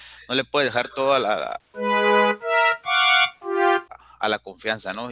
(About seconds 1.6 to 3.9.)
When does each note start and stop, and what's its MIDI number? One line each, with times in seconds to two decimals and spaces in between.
1.76 2.31 56
1.76 2.31 71
2.42 2.71 70
2.42 2.71 76
2.86 3.24 77
2.86 3.24 78
2.86 3.24 85
2.86 3.24 86
3.44 3.76 65
3.44 3.76 67